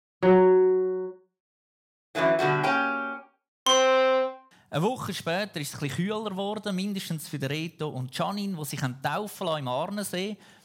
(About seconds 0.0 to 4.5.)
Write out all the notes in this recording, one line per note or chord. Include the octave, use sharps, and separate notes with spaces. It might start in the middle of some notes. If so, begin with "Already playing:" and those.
F#3
F#2 A2 C#3 E3 F#3
B2 D3 G3 F#4
A#3 C#4 G4 G5
C4 C6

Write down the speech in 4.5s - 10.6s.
Eine Woche später ist es bisschen kühler geworden, mindestens für Reto und Janine, die sich taufen lassen im Arnensee.